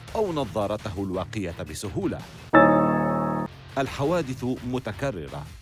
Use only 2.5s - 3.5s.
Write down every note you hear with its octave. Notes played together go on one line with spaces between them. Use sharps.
D#1 D#4 C#5 G#5 E6 A6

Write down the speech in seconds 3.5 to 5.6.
الحوادث متكررة.